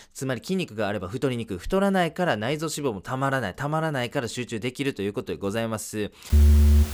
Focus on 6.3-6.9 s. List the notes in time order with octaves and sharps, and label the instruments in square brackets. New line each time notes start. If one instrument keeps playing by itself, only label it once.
[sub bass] D2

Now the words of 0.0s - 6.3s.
つまり筋肉があれば太りにくい。太らないから内臓脂肪もたまらない。たまらないから集中できるということでございます。